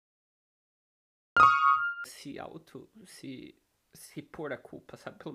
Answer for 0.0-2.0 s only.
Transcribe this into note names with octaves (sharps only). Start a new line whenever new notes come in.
C#6 D#6 F6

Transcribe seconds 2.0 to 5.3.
se auto, se, se pôr a culpa, sabe? Pelo